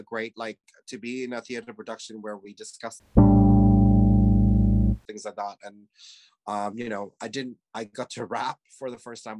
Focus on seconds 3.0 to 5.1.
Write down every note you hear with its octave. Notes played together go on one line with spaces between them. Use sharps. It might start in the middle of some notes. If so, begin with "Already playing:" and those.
A#1 A2 G3 D4